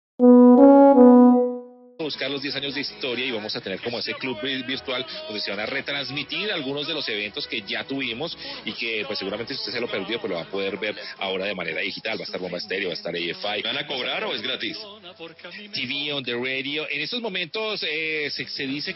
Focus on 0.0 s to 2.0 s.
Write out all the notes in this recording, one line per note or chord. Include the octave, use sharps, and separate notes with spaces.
B3
C#4
B3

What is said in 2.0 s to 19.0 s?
buscar los 10 años de historia y vamos a tener como ese club vi- virtual donde se van a retransmitir algunos de los eventos que ya tuvimos y que pues seguramente si usted se lo perdió pues lo va a poder ver ahora de manera digital, va a estar Bomba Estéreo, va a estar AFI. ¿Van a cobrar o es gratis? TV on the radio. En estos momentos eh, se, se dice